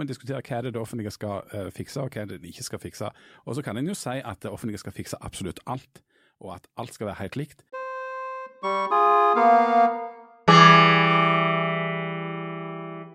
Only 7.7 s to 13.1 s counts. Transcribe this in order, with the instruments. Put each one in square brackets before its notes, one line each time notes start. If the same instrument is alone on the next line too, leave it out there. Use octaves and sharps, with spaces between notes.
[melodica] C5
G3 C#6
F4 G#4 D#6
A#3 B3 F5
[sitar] E3 G3 G#4